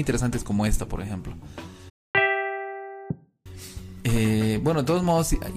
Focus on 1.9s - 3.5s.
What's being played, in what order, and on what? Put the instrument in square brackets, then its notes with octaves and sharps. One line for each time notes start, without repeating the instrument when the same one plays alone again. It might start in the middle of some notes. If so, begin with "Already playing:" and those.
[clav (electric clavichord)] G4 E5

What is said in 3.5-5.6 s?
Eh, bueno, de todos modos,